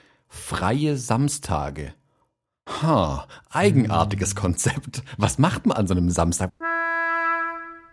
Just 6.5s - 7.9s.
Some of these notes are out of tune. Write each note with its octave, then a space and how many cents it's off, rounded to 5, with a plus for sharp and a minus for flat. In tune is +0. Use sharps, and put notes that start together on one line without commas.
E4 +15